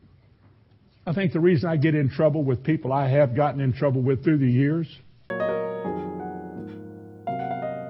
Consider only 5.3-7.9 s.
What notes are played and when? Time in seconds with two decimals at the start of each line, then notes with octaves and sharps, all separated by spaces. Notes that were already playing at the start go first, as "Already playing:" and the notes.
Already playing: A#2 F#3 A#3 C#5
5.40 D#5
5.49 A#4
5.84 F2 D#3 F#3 G#4
6.20 F#5
6.56 G#2 F3 A#3
7.27 C3 F#3 A#3 F5
7.39 F#5
7.51 F5
7.62 D#5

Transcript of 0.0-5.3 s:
I think the reason I get in trouble with people I have gotten in trouble with through the years,